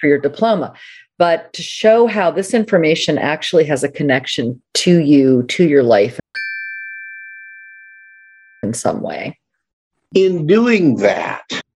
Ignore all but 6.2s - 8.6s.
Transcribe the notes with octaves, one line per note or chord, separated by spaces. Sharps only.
G6 A6 D7